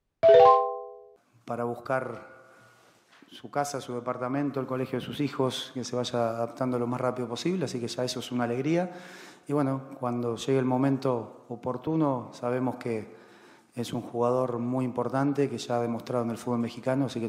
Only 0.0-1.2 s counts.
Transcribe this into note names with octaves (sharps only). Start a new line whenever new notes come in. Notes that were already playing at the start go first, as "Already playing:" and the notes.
E5
G#4
B4
G5
C6